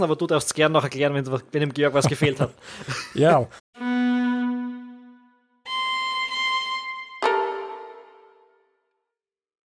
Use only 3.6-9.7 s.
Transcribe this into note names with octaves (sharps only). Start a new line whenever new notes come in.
B3
C6
C6
G4 A4 A#4